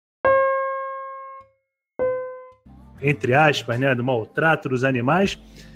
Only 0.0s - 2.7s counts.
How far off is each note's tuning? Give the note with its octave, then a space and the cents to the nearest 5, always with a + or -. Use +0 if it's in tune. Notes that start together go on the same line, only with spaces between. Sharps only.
C5 +45
C5 -45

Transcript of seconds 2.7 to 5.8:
entre aspas, né, do maltrato dos animais,